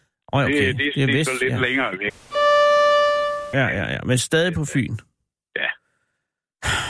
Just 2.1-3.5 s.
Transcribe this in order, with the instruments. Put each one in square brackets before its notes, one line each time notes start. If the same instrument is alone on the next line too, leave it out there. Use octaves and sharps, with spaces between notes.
[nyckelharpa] D5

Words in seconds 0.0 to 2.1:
Oh, okay. Det, det, det, er, vest, så lidt ja. længere væk.